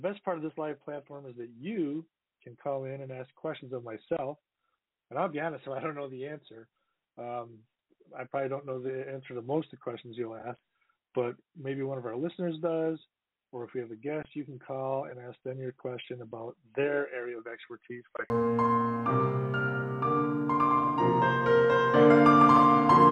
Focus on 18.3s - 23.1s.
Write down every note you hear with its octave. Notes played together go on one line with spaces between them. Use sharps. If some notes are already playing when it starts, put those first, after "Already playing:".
Already playing: A#2 A#3 C6
C6
C3 G3 A#3 D6
F6
D3 A#3 D6
C6
D6
C6
C3 F3 A#3 A#5
C5
A#4
C5
D3 A#3 D5
F5
D6
D6
C6
D6
D3 F3 A#3 C6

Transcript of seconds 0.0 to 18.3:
best part of this live platform is that you can call in and ask questions of myself. And I'll be honest, so I don't know the answer. Um, I probably don't know the answer to most of the questions you'll ask, but maybe one of our listeners does, or if we have a guest, you can call and ask them your question about their area of expertise, like